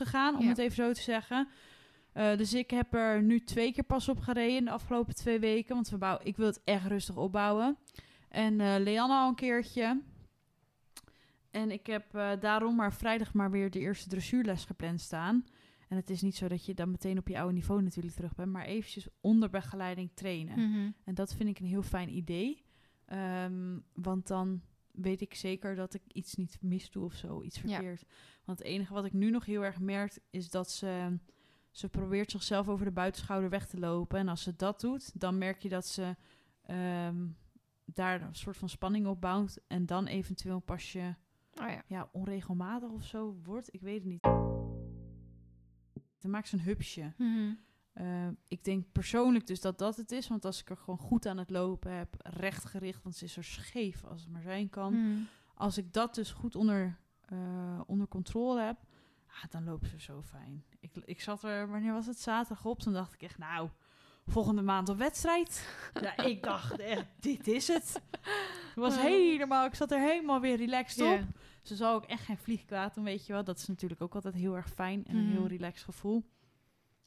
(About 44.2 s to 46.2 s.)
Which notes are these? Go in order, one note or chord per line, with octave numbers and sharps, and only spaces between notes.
A#1 C5 D5 G#5 A#5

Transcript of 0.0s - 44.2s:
gegaan, om Ja. het even zo te zeggen. Eh, dus ik heb er nu twee keer pas op gereden in de afgelopen twee weken. Want we bouwen, ik wil het echt rustig opbouwen. En eh Leanne al een keertje. En ik heb eh, daarom maar vrijdag maar weer de eerste dressuurles gepland staan. En het is niet zo dat je dan meteen op je oude niveau natuurlijk terug bent, maar eventjes onder begeleiding trainen. Mhm. En dat vind ik een heel fijn idee. Ehm, want dan weet ik zeker dat ik iets niet mis doe of zo, iets Ja. verkeerd. Want het enige wat ik nu nog heel erg merk, is dat ze, ze probeert zichzelf over de buitenschouder weg te lopen. En als ze dat doet, dan merk je dat ze ehm, daar een soort van spanning op bouwt. En dan eventueel een pasje Oh ja. ja, onregelmatig of zo wordt. Ik weet het niet.